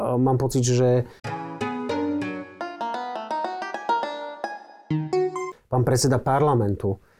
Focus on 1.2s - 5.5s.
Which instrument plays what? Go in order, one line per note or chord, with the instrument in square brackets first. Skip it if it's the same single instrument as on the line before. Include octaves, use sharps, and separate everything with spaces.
[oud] C#3 E3
B3 G#4
F#2 D4 A#4
F#3
[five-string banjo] F4
A#3
B3
A3
D#4
F#4
G4
G#5
A#4
D4
G#5
[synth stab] D#3
F#4
C6